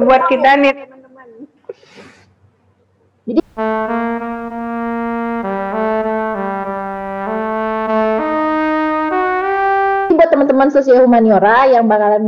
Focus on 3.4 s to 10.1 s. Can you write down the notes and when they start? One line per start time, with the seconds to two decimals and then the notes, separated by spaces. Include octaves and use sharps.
3.58 A3
3.88 A#3
4.20 A#3
4.50 A#3
5.43 G3
5.73 A3
6.04 A3
6.35 G3
6.65 G3
7.27 A3
7.88 A3
8.19 D#4
9.11 F#4
9.42 G4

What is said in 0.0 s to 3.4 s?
buat kita nih jadi